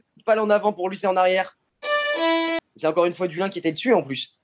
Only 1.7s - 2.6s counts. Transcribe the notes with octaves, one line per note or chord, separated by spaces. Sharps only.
D5
E4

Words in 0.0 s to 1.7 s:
pas en avant pour lui, c'est en arrière.